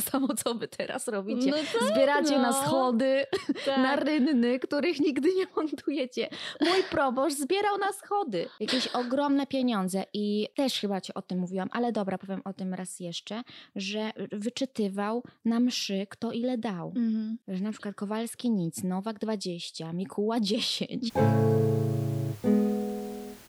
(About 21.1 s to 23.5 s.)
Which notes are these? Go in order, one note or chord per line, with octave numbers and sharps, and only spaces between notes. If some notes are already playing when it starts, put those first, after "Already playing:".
A2 C#3 A4 C5 G#5
G#3 B3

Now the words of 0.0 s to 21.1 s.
samo, co wy teraz robicie. No tak, Zbieracie no. na schody, Tak. na rynny, których nigdy nie montujecie. Mój proboszcz zbierał na schody jakieś ogromne pieniądze i też chyba ci o tym mówiłam, ale dobra, powiem o tym raz jeszcze, że wyczytywał na mszy, kto ile dał. Mhm. Że na przykład Kowalski nic, Nowak 20, Mikuła 10.